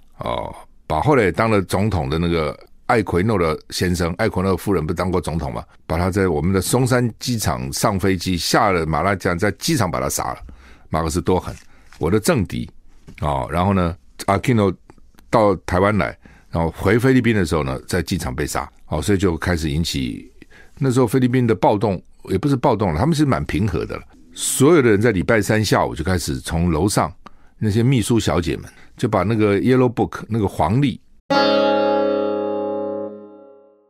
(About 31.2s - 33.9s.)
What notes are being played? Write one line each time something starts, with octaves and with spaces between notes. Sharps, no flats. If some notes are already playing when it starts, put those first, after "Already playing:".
G#2 C#4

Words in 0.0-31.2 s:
哦，把后来当了总统的那个艾奎诺的先生，艾奎诺夫人不当过总统嘛？把他在我们的松山机场上飞机，下了马拉加，在机场把他杀了。马克思多狠，我的政敌哦，然后呢，阿基诺到台湾来，然后回菲律宾的时候呢，在机场被杀，哦，所以就开始引起那时候菲律宾的暴动，也不是暴动了，他们是蛮平和的了。所有的人在礼拜三下午就开始从楼上 那些秘书小姐们就把那个 Yellow Book 那个黄历